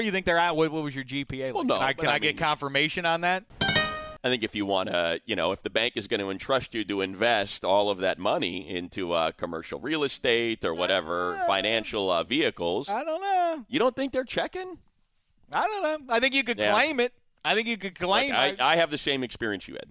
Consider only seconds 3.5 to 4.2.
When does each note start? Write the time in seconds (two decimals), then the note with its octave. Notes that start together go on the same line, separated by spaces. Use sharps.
3.61 G5
3.68 F#5
3.75 D#5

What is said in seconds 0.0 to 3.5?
You think they're out? What, what was your GPA? Like? Well, no, can I, can I I, get confirmation on that?